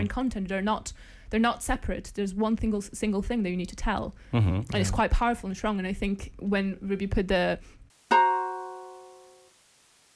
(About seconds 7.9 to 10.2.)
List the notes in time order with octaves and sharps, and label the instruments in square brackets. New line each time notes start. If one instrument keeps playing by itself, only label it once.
[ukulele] F#4 C5 A#5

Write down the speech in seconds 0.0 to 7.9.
and content they're not they're not separate there's one single single thing that you need to tell Mhm. and it's quite powerful and strong and i think when ruby put the